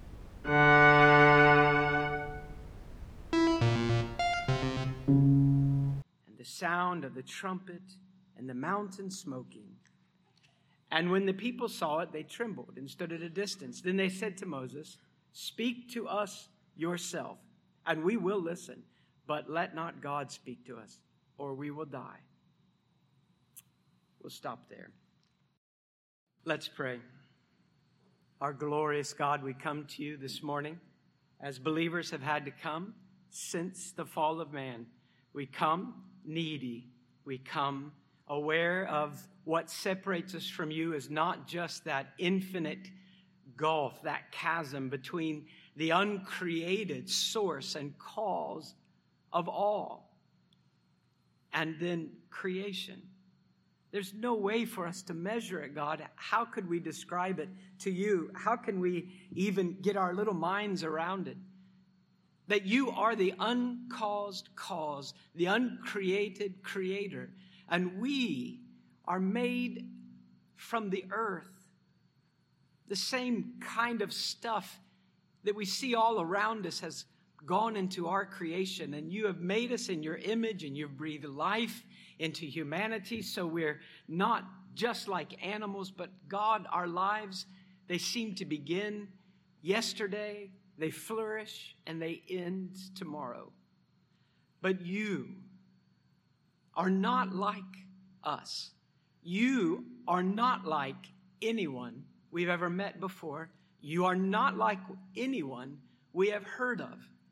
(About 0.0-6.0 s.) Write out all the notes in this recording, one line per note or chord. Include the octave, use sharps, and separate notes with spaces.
D3 F#5
E4
A#2
F5
C3
C#3